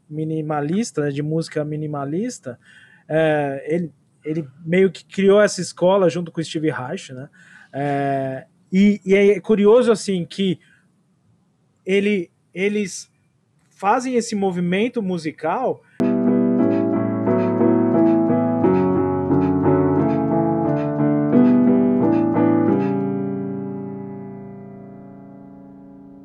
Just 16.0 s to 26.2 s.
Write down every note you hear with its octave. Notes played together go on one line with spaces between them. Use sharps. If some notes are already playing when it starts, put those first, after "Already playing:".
Already playing: B2 G3 B3 E4
B2 G3 B3 E4
A2 G3 C#4 E4
A2 G3 C#4 E4
A2 F#3 B3 E4
A2 F#3 B3 E4
A2 E3 B3 E4
A2 E3 B3 E4
F#2 C#3 F#3 C#4
F#2 C#3 F#3 C#4
F#2 D3 F#3 C#4
F#2 D3 F#3 C#4
C#3 E3 A3
C#3 E3 A3
D3 A3 D4
D3 A3 D4
E2 B2 G3 B3 E4
E2 B2 G3 B3 E4
A2 E3 B3 D4
A2 E3 B3 D4
C#3 G3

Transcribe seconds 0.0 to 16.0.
minimalista, né, de música minimalista. é, ele, ele meio que criou essa escola junto com o Steve Reich, né? É, e, e é curioso assim que ele, eles fazem esse movimento musical